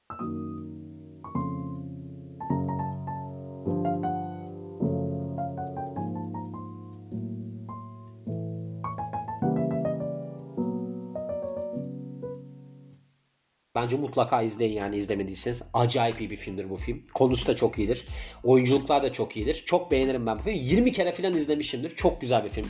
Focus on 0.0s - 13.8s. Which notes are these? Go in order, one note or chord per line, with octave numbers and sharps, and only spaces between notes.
E6
F#2 D#3 F#3 A#3 D#6
C#6
F2 C#3 F3 A3 C6
A5
F#2 C#3 F#3 A#5
A#5
A5
A5
G2 D3 F3
F5
F#5
F#2 C#3 F3 A3
F5
F#5
G5
G#2 F3 A#3 G#5
A5
A#5
C6
A2 F#3 A#3
C6
A2 E3 A3
C#6
G#5
G#5
A5
C#3 E3 G3 A#3 F#5
E5
E5
D#5
D5
A#2 F#3 B3
D#5
D5
C#5
D5
C#3 F#3 B3
B4